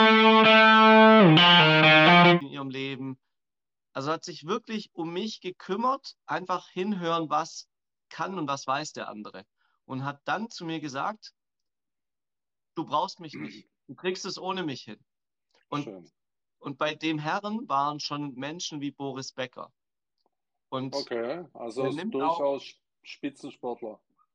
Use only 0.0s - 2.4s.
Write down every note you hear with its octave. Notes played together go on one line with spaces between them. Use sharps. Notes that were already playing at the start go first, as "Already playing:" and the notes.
Already playing: A3
A3
D#3
F3
D#3
D#3
F3
F3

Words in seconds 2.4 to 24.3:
in Ihrem Leben? Also hat sich wirklich um mich gekümmert, einfach hinhören, was kann und was weiß der andere. Und hat dann zu mir gesagt, du brauchst mich nicht, du kriegst es ohne mich hin. Und, Schön. Und bei dem Herren waren schon Menschen wie Boris Becker. Und Okay, also nimmt auch, durchaus Spitzensportler.